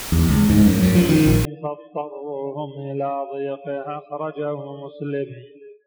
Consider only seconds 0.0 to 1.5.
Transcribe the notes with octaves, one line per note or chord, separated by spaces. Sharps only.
E2
C#2
G#2
F#2
F#2
F3
D#3
A#1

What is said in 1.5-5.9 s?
فاضطروهم إلى ضيق أخرجه مسلم.